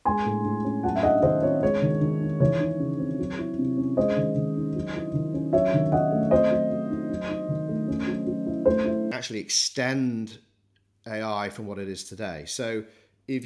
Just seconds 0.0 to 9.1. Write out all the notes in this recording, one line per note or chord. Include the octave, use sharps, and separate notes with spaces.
G#3 G#5 C6
A2
A2
C#4
F#3 F#5 A5
E5
D#4 D#5 F#5
D#3 C5 D#5
C4 C#5
G#3 C#5
D#3
D#3
D#4
E3 C#5
D#4
C#3
C4
F#3
E4
C3
C#4
G#3 C5 D#5
D#3
D#3
D#4
F#3
E4
D#3
C#4
F#3 C#5 E5
D#3
D#3 D#5 F#5
A3
C4 C5 D#5
F#3
F#3
D#4
F#3
D#4
D#3
A3
C#4
F#3
F#3
E4
A3 C5
E4